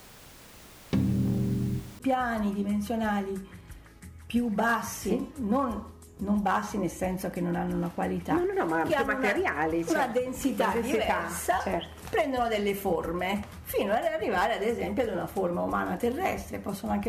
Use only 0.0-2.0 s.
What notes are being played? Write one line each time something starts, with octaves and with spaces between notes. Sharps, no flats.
F1 B2 G3 C4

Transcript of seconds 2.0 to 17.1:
piani dimensionali più bassi, non, non bassi nel senso che non hanno una qualità, No, no, no, ma che una- materiali, una, cioè, densità, una densità, diversa, certo. prendono delle forme fino ad arrivare ad esempio ad una forma umana terrestre, possono anche